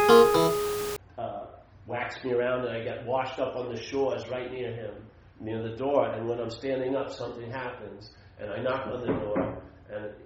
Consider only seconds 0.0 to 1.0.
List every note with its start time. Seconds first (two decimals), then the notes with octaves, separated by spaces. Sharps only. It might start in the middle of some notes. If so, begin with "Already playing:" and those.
Already playing: G#4
0.09 A#3 F4
0.34 E3